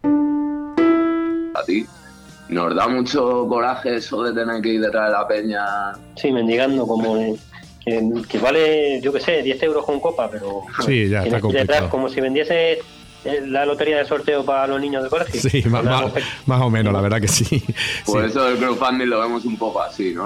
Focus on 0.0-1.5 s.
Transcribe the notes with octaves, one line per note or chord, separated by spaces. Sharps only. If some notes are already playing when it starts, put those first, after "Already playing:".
D4
E4